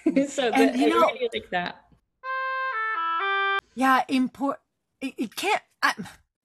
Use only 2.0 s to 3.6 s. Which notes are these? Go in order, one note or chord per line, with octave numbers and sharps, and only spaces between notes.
C5
A4
E4
G4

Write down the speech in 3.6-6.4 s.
Yeah, important. It, it can't, I,